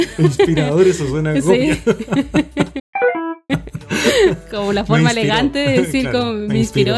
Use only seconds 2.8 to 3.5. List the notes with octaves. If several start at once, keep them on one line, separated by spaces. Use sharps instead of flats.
G5
B4
F5
E4